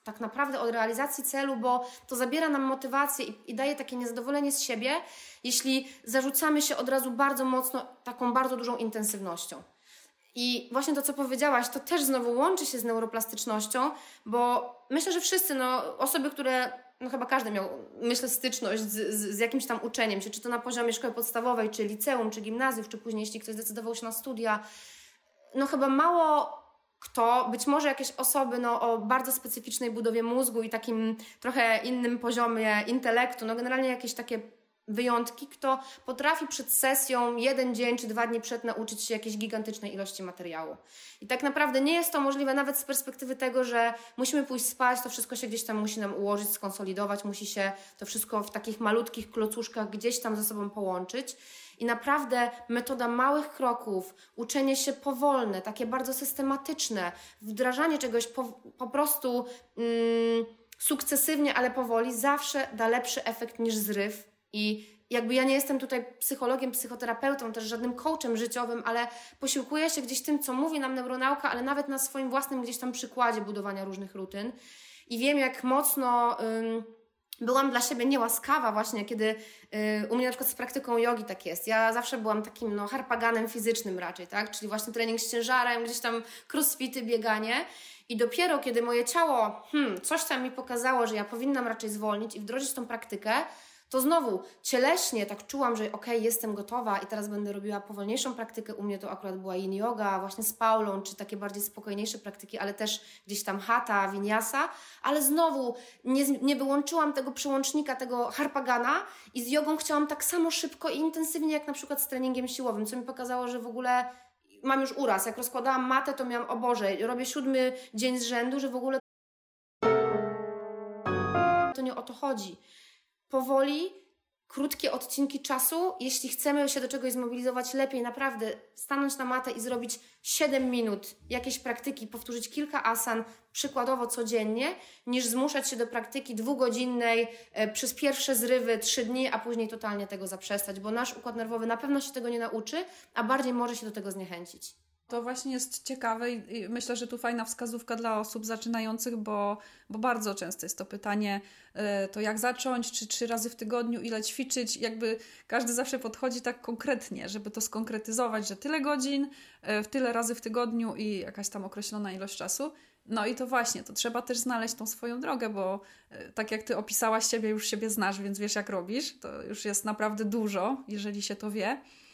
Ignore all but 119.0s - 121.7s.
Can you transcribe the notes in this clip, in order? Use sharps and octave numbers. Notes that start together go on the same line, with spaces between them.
C3 A3 A4 A#4 F#5
G#3 A3
G1 F#3 F#4 D#6 G#6
A1 F4 F6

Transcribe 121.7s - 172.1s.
to nie o to chodzi. Powoli, krótkie odcinki czasu, jeśli chcemy się do czegoś zmobilizować lepiej, naprawdę stanąć na matę i zrobić 7 minut jakiejś praktyki, powtórzyć kilka asan przykładowo codziennie, niż zmuszać się do praktyki dwugodzinnej e, przez pierwsze zrywy, trzy dni, a później totalnie tego zaprzestać, bo nasz układ nerwowy na pewno się tego nie nauczy, a bardziej może się do tego zniechęcić. To właśnie jest ciekawe i myślę, że tu fajna wskazówka dla osób zaczynających, bo, bo bardzo często jest to pytanie, e, to jak zacząć, czy trzy razy w tygodniu, ile ćwiczyć. Jakby każdy zawsze podchodzi tak konkretnie, żeby to skonkretyzować, że tyle godzin, e, w tyle razy w tygodniu i jakaś tam określona ilość czasu. No i to właśnie, to trzeba też znaleźć tą swoją drogę, bo e, tak jak ty opisałaś siebie, już siebie znasz, więc wiesz jak robisz. To już jest naprawdę dużo, jeżeli się to wie.